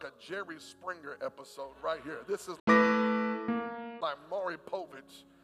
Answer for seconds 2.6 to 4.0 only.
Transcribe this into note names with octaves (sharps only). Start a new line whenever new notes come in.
A3 E4 B4 D6 A#6
A#3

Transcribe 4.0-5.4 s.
like Maury Povich.